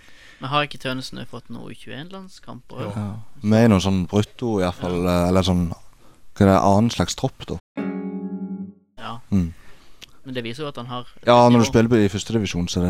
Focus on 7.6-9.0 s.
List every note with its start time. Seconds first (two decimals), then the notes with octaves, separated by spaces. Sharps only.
7.77 G2 F#3 G#3 C#4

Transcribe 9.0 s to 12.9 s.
ja. Mm. Men det viser jo at han har Ja, når du spiller i førstedivisjon, så er